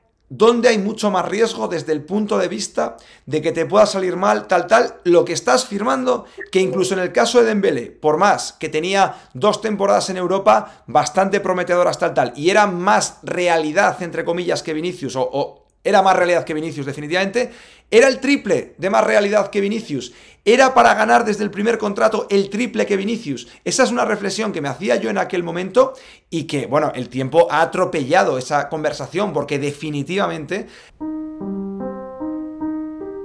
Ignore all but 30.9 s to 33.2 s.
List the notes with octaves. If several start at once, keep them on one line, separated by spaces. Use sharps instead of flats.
D#4
G3
C4
D#4
D#4
G4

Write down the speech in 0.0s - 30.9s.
donde hay mucho más riesgo desde el punto de vista de que te pueda salir mal, tal, tal, lo que estás firmando, que incluso en el caso de Dembélé, por más que tenía dos temporadas en Europa bastante prometedoras, tal, tal, y era más realidad, entre comillas, que Vinicius, o era más realidad que Vinicius, definitivamente. Era el triple de más realidad que Vinicius. Era para ganar desde el primer contrato el triple que Vinicius. Esa es una reflexión que me hacía yo en aquel momento y que, bueno, el tiempo ha atropellado esa conversación porque definitivamente